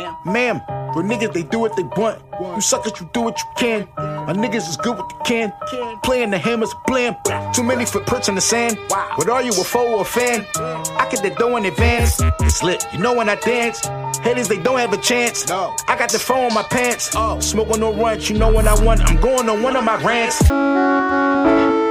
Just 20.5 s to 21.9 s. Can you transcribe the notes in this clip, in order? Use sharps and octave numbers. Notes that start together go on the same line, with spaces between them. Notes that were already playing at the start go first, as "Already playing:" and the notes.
Already playing: C#4 E4
F#4
C#4
E4 A4